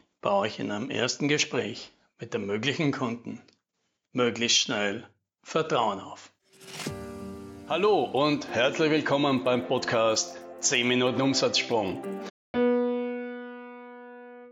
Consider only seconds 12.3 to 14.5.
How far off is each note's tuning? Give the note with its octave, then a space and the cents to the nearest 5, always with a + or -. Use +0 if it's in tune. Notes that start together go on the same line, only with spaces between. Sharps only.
B3 -20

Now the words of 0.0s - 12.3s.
baue ich in einem ersten Gespräch mit dem möglichen Kunden möglichst schnell Vertrauen auf? Hallo und herzlich willkommen beim Podcast 10 Minuten Umsatzsprung.